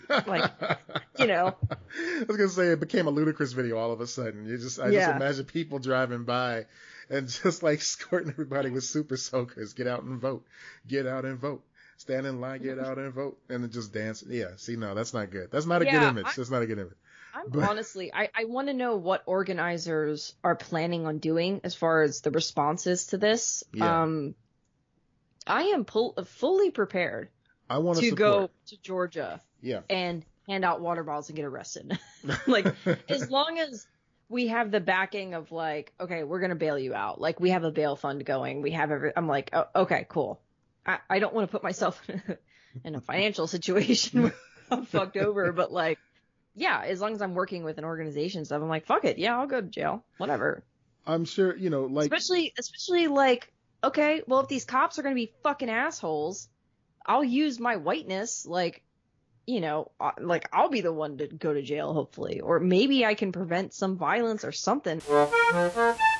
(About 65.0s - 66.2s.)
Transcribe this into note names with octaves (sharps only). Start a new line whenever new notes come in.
D3
A#4
F3
A#3
A5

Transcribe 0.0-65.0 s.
Like, you know, I was gonna say it became a ludicrous video all of a sudden. You just, I just imagine people driving by and just like escorting everybody with super soakers. Get out and vote. Get out and vote. Stand in line, get out and vote, and then just dance. Yeah, see, no, that's not good. That's not a good image. I- That's not a good image. I'm But- honestly, I, I want to know what organizers are planning on doing as far as the responses to this. Yeah. Um, I am pull, fully prepared I want to to go to Georgia Yeah, and hand out water bottles and get arrested. like as long as we have the backing of like, okay, we're gonna bail you out. Like we have a bail fund going. We have every. I'm like, oh, okay, cool. I, I don't want to put myself in a, in a financial situation where I'm fucked over, but like, yeah, as long as I'm working with an organization and stuff, I'm like, fuck it, yeah, I'll go to jail, whatever. I'm sure you know, like Especially, especially like, okay, well, if these cops are gonna be fucking assholes, I'll use my whiteness, like, you know, uh, like I'll be the one to go to jail, hopefully, or maybe I can prevent some violence or something.